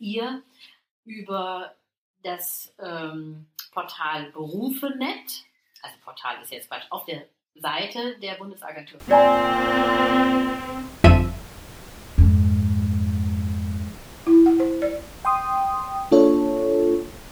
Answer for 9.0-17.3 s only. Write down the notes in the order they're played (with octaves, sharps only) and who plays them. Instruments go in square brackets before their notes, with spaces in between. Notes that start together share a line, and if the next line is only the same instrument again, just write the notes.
[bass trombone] A#2 [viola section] C4 [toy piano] D5 G#5 A#5
[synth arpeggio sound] G1 F2 F3 E5 D#7
[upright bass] F2 G#2
[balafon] E4
F#5
C5
D5
[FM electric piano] G5 C6 D#6
A#3 D4 F4 A4 C#5